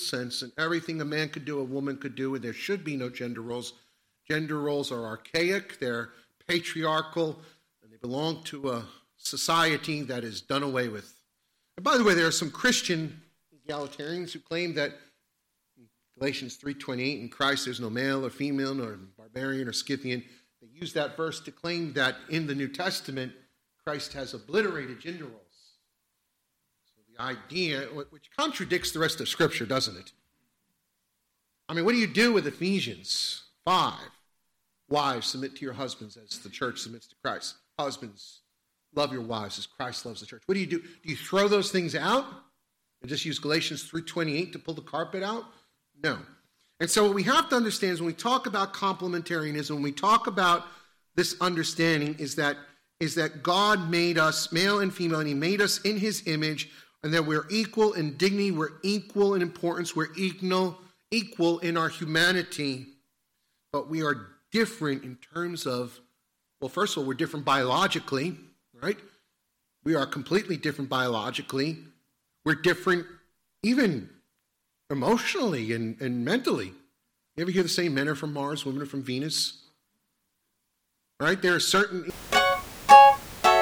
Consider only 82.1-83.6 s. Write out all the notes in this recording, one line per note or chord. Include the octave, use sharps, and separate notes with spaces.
C#5 F#5 C#6
C#5 G#5 C#6
F#4 A4 C#5 E5